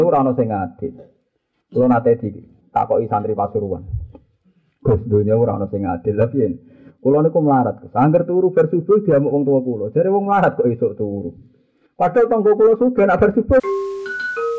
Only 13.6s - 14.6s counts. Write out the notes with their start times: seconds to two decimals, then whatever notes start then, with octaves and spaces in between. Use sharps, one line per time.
13.63 G4
14.06 F#6
14.20 F#6
14.37 A#4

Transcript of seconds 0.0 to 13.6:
ora ana sing adil. Kulo nate di takoki santri Pasuruan. Gus dunia ora ana sing adil. Piye? Kulo niku melarat. Angger turu bar subuh diamuk wong tua kulo. Jare wong melarat kok esuk turu. Padahal tonggo kulo sudah nak bersubuh